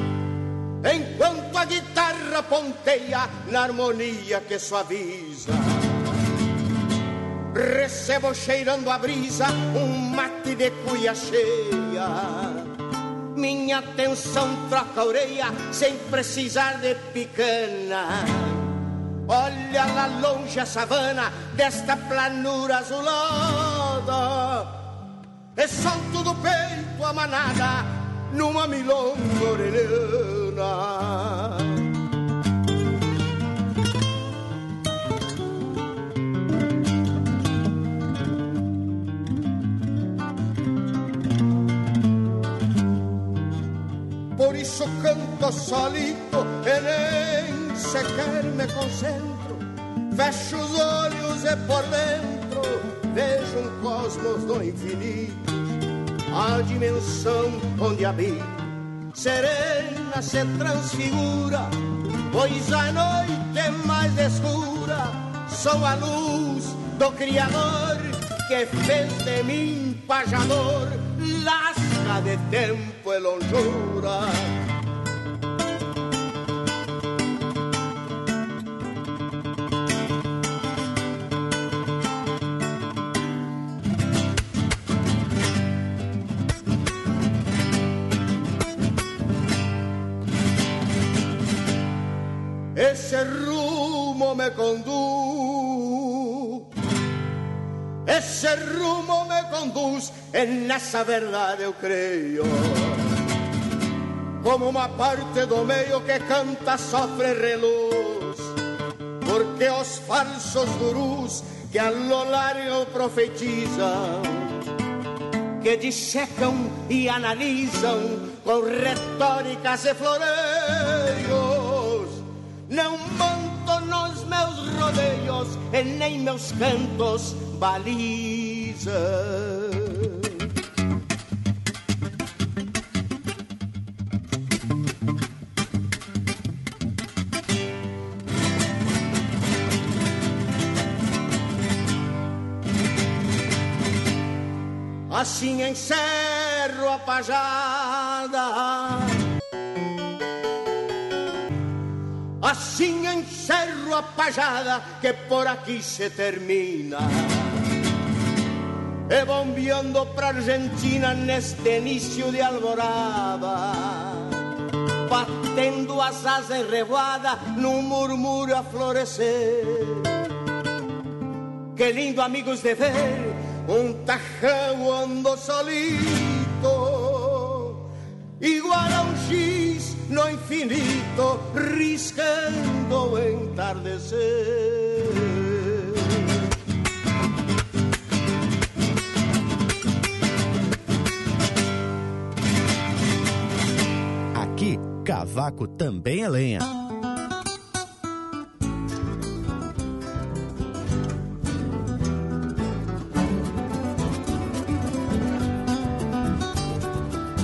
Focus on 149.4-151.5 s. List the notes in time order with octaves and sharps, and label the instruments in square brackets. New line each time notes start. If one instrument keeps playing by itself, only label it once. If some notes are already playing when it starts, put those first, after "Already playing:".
Already playing: [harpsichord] C#5
B2
F3
D4
D3 B4
B3 A4
B2 A4
B2 G#4
C#4 F#4
F4
B2